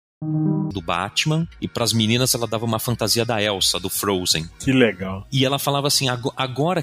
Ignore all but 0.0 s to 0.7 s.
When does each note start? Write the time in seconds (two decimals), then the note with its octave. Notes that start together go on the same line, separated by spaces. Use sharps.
0.22 D#3
0.34 D#3
0.46 G3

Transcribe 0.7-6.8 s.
do Batman e para as meninas, ela dava uma fantasia da Elsa, do Frozen. Que legal. E ela falava assim: agora